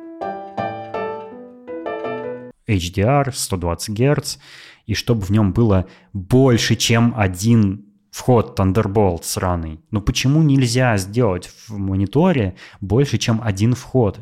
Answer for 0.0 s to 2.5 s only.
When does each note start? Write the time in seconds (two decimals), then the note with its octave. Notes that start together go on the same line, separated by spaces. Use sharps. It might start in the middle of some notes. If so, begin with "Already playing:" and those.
Already playing: E4
0.21 G3 D5 G5
0.57 A2 D5 G5
0.94 G3 A4 D5
1.31 B3
1.67 E4 B4
1.86 A4 D5
2.04 B2 A4 D5
2.23 B4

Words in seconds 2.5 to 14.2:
HDR, 120 Гц, и чтобы в нем было больше, чем один вход Thunderbolt сраный. Но почему нельзя сделать в мониторе больше, чем один вход?